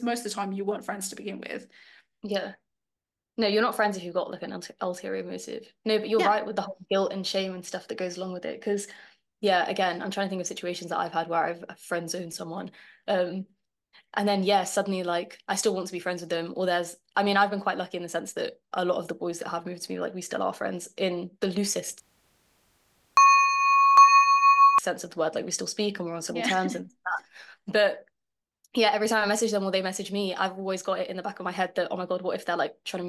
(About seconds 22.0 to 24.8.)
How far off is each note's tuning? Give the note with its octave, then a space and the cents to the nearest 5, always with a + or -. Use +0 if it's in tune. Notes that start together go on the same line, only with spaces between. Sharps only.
C#6 -10
C#6 +0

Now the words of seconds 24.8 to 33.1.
sense of the word. Like we still speak and we're on civil Yeah. terms and that. But yeah, every time I message them or they message me, I've always got it in the back of my head that, oh my God, what if they're like trying to